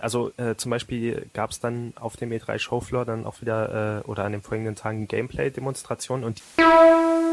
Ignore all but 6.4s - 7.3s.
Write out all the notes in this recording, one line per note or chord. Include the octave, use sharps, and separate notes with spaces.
E4